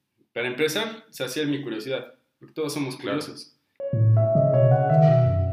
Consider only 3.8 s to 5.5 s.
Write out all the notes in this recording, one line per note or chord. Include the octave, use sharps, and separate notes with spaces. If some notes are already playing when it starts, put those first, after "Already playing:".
Already playing: C#5
A2
E5
C#3 D#5
B2 C#5
C#3 F#5
D#3 E5
B2
F#2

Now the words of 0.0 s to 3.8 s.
Para empezar, saciar mi curiosidad, porque todos somos curiosos.